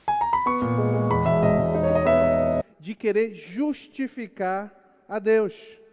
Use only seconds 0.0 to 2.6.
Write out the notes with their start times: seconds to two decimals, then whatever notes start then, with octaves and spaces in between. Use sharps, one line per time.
0.08 G#5
0.21 A#5
0.33 B5
0.46 B3 C#6
0.62 A#2
0.78 G#3
0.94 G#3
1.10 E2 B5
1.26 E1 E5
1.43 E1 D#5
1.58 E1
1.75 D#4
1.83 C#5
1.90 D#4
1.95 D#5
2.05 B3 E5
2.21 B3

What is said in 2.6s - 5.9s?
de querer justificar a Deus,